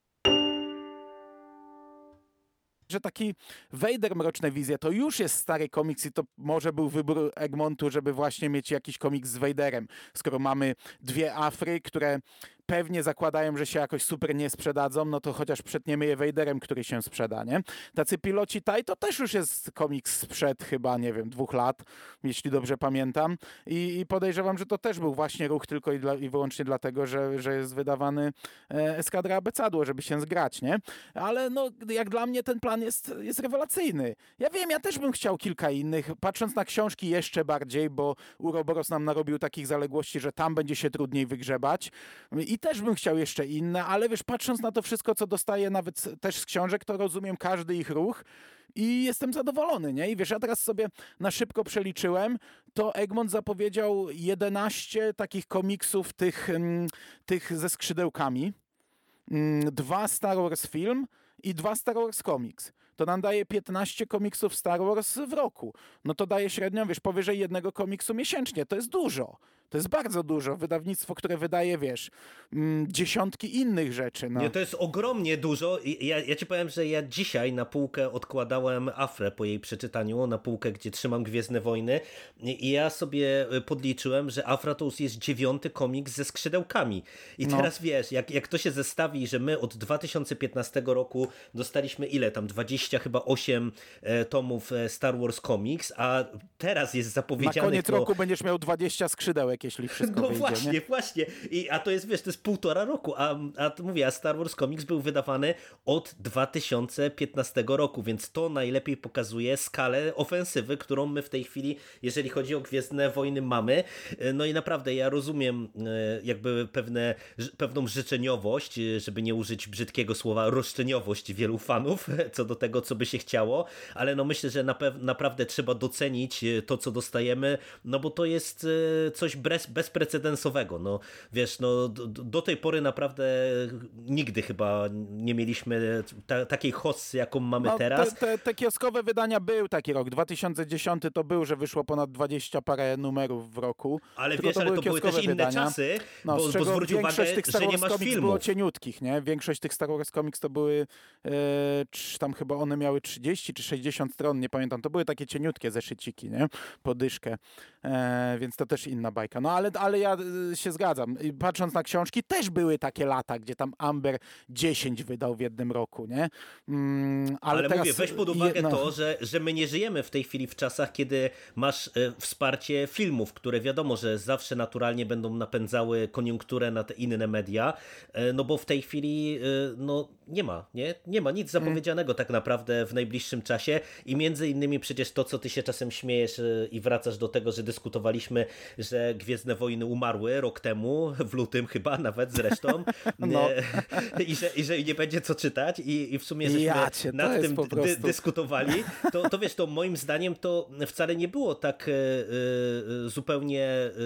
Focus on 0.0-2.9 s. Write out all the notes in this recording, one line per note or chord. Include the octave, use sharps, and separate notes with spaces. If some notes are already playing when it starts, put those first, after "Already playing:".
D4 G4 F7